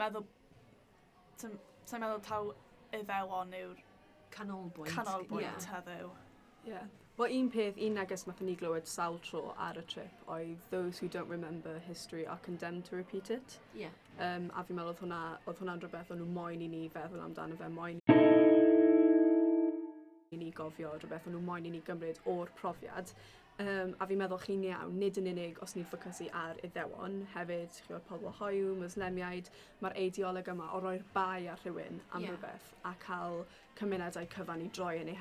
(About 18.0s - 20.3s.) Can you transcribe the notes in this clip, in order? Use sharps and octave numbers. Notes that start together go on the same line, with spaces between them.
D#4 E4 A4 A#4 D#5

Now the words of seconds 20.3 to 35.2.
i ni gofio, rhywbeth o'n nhw moyn i ni gymryd o'r profiad. Um, a fi'n meddwl chi'n iawn, nid yn unig os ni'n ffocysu ar iddewon, hefyd, chi o'r pobl hoiw, muslemiaid, mae'r eidioleg yma o roi'r bai ar rhywun am yeah. rhywbeth a cael cymunedau cyfan i droi yn eu